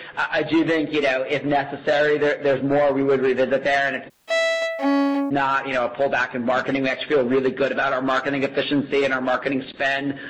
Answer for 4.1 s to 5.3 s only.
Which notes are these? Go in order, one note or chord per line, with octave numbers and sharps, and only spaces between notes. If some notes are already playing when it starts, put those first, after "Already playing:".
E5
C#4